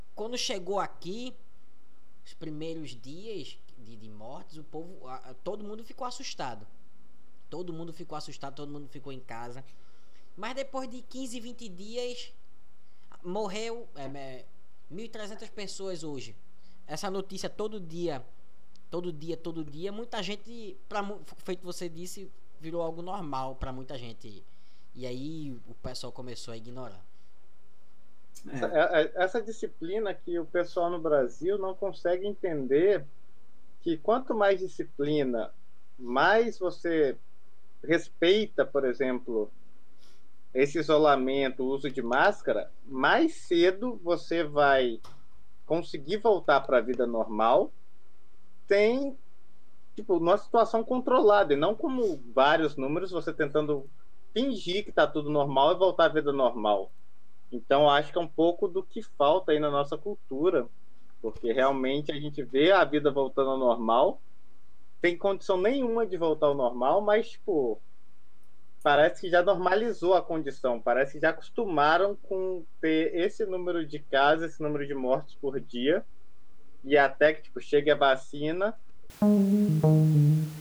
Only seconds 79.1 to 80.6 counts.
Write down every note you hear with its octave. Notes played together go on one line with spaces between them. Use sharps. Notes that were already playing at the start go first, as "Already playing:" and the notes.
G#3
G3
G#3
D#3
D#3
D3
D#3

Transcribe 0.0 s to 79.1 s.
quando chegou aqui, os primeiros dias de, de mortes, o povo, a, todo mundo ficou assustado. Todo mundo ficou assustado, todo mundo ficou em casa. Mas depois de 15, 20 dias, morreu é, é, 1.300 pessoas hoje. Essa notícia todo dia, todo dia, todo dia, muita gente, pra, feito você disse, virou algo normal para muita gente e aí o pessoal começou a ignorar. É. é. Essa disciplina que o pessoal no Brasil não consegue entender que quanto mais disciplina, mais você respeita, por exemplo, esse isolamento, o uso de máscara, mais cedo você vai conseguir voltar para a vida normal, tem tipo uma situação controlada e não como vários números você tentando fingir que está tudo normal e voltar à vida normal. Então, acho que é um pouco do que falta aí na nossa cultura, porque realmente a gente vê a vida voltando ao normal, tem condição nenhuma de voltar ao normal, mas, tipo, parece que já normalizou a condição, parece que já acostumaram com ter esse número de casos, esse número de mortes por dia, e até que, tipo, chegue a vacina,